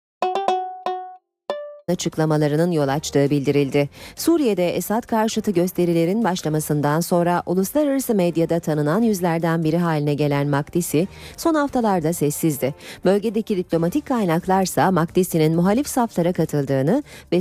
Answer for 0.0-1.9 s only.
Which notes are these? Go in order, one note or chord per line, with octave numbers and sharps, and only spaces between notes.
F#4
G4
F#4
F#4
D5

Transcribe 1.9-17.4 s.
açıklamalarının yol açtığı bildirildi. Suriye'de Esad karşıtı gösterilerin başlamasından sonra uluslararası medyada tanınan yüzlerden biri haline gelen Makdisi son haftalarda sessizdi. Bölgedeki diplomatik kaynaklarsa Makdisi'nin muhalif saflara katıldığını ve